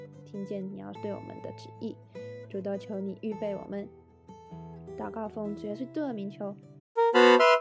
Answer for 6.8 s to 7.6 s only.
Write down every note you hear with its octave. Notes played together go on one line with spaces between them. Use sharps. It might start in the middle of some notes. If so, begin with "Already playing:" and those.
A#4
B3 F#4 C5 A5 B5 F6
B4 E5 C6 F6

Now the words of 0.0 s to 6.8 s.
听见你要对我们的旨意，主都求你预备我们。祷告奉主耶稣的名求，